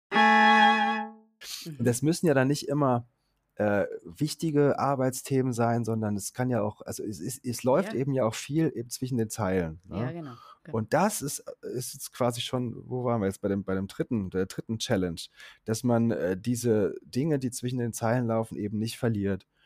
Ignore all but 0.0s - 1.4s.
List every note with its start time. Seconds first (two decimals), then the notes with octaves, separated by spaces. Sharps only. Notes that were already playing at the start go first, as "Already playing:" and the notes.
0.12 A3 G#5